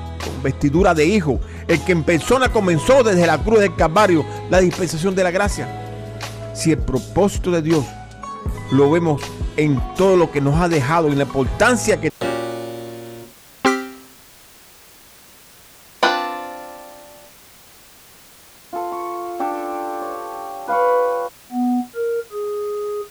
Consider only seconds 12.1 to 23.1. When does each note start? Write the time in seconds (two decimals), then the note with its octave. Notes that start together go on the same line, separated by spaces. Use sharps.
12.21 A#2 C#4 F#4 G4
13.65 C4 G4 F6 B6
16.03 C4 D4 F4 B4
18.73 F4 A4
18.92 C#6
19.40 D4 G4 A4 D5
20.01 C#5
20.68 B4 F5 B5 C#6
21.52 B3
21.95 A#4
22.32 G#4